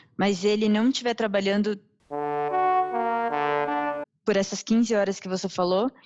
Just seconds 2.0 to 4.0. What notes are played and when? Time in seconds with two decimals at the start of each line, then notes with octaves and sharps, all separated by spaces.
2.11 D3
2.50 F#4
2.93 A#3
3.30 D3
3.68 D4